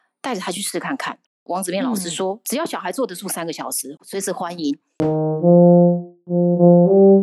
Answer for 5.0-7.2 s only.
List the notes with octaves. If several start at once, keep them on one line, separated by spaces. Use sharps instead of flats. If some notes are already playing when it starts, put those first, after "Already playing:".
Already playing: D#3
F3
F3
F3
G3